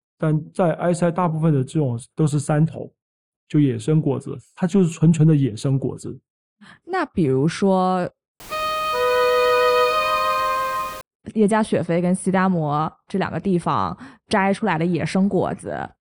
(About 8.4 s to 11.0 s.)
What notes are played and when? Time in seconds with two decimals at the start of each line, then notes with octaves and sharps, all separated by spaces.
8.51 D#5
8.95 B4
9.93 C5